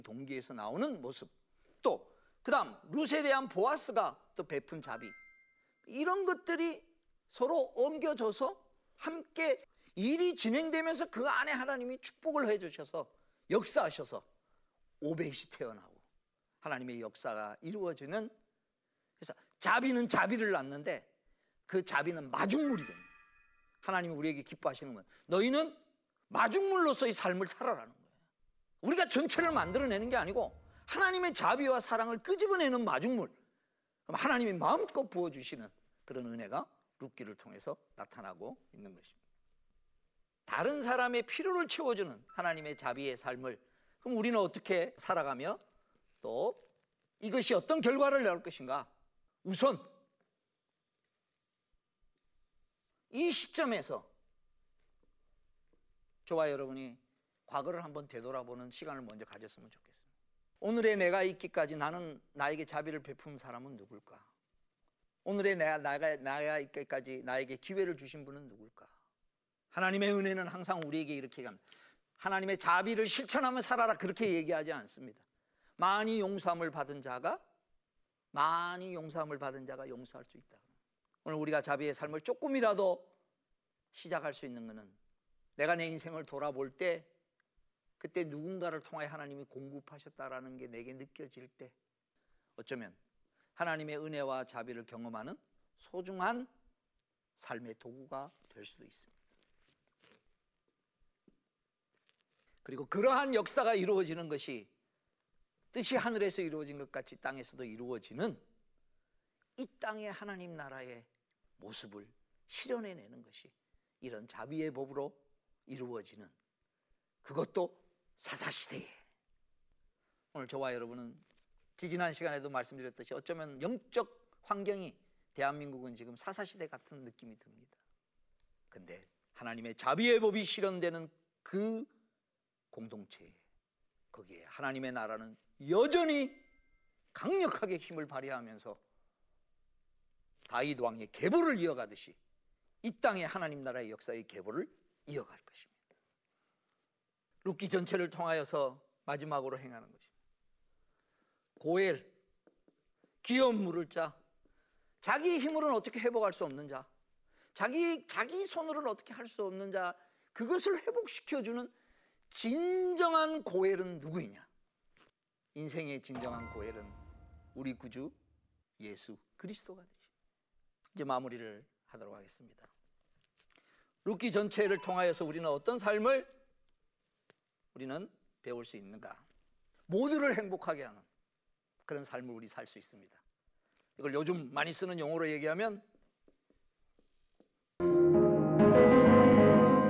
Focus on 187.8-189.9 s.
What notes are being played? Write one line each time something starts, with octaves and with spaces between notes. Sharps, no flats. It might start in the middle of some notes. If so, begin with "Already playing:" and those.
Already playing: F2 F4
D#3
F2 G#3
D#3
G#2 G#3
G#3
B3
D#3
C4
G#2 B3
D#3
G#3
G#2 B3
C4